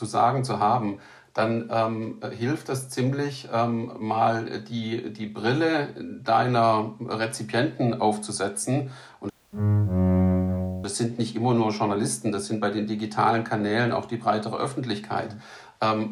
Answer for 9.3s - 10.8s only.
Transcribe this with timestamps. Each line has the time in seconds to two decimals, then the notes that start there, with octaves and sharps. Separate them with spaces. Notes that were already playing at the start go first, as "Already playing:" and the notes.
9.54 G#2
9.89 F#2